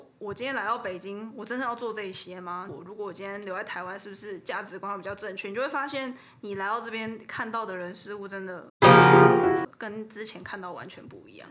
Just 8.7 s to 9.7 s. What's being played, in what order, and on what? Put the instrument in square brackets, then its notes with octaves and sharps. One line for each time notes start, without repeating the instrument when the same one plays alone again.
[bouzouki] C#3 F3 A#3 [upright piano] F4 G4
[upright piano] F#4 G#4
F4 G4
E4 F#4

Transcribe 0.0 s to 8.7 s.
我今天来到北京，我真的要做这一些吗？我如果我今天留在台湾，是不是价值观会比较正确？你就会发现，你来到这边看到的人事物真的。